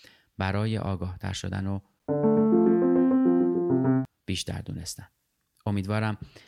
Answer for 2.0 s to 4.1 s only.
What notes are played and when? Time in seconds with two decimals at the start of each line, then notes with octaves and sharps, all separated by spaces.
2.08 D3
2.23 A3
2.37 A3
2.52 F3
2.66 F3
2.82 C4
2.95 C4
3.11 C4
3.25 F3
3.40 F3
3.55 F3
3.70 C3
3.84 C3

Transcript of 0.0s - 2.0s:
برای آگاه تر شدن و